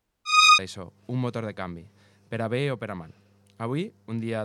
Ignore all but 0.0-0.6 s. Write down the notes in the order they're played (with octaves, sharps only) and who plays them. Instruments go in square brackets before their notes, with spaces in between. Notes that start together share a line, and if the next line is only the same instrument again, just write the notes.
[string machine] D#6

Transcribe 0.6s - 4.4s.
això, un motor de canvi, per a bé o per a mal. Avui, un dia